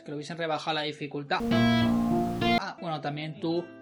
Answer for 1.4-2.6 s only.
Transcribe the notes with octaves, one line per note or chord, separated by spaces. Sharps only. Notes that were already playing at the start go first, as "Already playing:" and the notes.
Already playing: A#3
A#2 E4
A#1
F3
A#3 F4